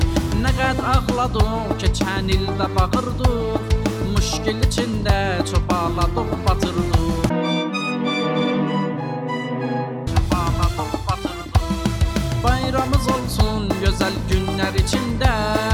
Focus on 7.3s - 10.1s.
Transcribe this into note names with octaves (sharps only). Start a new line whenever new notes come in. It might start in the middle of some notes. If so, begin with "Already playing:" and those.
Already playing: F3 B3 D#4
D6
D#3 G3 B3 D4 D#6
D6
D6
B5
C3 D#3 B3 G#5
B5
G#5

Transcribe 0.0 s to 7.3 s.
Nə qəd ağladıq, keçən ildə bağırdıq. Müşkil içində çobaladıq, batırdıq.